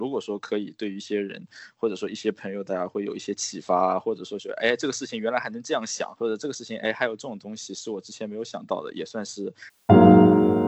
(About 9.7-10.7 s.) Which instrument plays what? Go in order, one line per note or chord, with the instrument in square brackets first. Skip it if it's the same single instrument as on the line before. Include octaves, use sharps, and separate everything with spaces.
[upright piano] G#2 F#3 A#3 F5